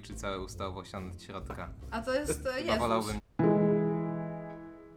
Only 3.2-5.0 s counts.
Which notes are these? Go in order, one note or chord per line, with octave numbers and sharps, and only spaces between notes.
E3 G#3